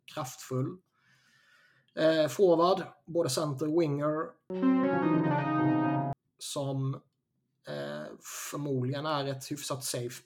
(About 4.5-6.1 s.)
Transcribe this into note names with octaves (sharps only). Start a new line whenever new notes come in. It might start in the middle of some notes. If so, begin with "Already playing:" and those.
Already playing: F#3
C4
F#3 C#4
F3
E3 D#4
D3
C#3 D#4
D4
D#4
C#3
B2
C3
C#3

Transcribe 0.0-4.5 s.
kraftfull eh, forward, både center winger